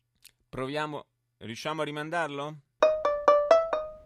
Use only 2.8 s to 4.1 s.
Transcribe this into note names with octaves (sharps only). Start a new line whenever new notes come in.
D#5
D5
D5
E5
D#5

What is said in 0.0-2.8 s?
Proviamo, riusciamo a rimandarlo?